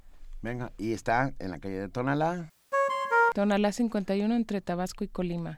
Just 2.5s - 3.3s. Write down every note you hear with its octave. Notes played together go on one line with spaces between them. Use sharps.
C#5
C6
A#4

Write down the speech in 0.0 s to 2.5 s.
venga, y está en la calle de Tonalá.